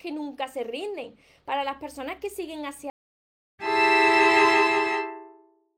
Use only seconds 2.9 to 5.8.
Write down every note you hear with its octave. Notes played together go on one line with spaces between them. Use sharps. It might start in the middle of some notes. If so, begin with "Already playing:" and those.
E4 G4 G#4 A5 C6 E6